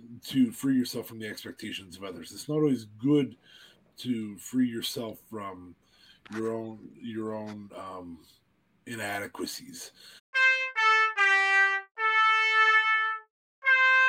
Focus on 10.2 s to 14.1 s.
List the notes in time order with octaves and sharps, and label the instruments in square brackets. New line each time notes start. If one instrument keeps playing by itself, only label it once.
[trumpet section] C5
A4
G4
A4
C5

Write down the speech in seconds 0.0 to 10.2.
to free yourself from the expectations of others it's not always good to free yourself from your own your own um, inadequacies